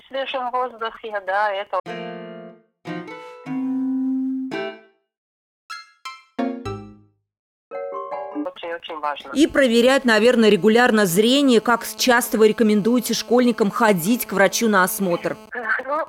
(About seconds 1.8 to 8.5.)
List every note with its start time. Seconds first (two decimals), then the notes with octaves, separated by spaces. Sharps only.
1.86 F3 A3 A#3
2.85 B2 F3 D#4
3.07 A4 B4
3.46 D#3 B3 C4
4.51 A3 E4 G4
5.70 E6 F6 G#6 C7
6.05 C6 E6 D7
6.39 A#3 C4 F4 C#5 F5
6.65 G#1 G#2 G4 E6
7.71 A#4 C#5 F#5
7.92 G4 C6 C#6
8.11 D5 F#5 G#5 B5
8.32 D4 G#4 B5